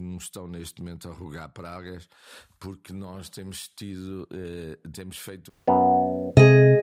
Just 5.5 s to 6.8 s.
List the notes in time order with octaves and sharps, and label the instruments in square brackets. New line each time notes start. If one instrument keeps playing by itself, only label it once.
[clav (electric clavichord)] F#2 B3
[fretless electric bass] C3 [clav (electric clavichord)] G#3 [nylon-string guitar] G#4 D#5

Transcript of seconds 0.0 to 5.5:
nos estão neste momento a rogar pragas, porque nós temos tido, temos feito